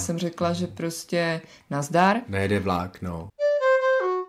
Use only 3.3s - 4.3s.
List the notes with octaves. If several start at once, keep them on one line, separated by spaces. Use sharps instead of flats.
D5
C5
C5
F#4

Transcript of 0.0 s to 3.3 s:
jsem řekla, že prostě nazdar. Nejde vlák, no.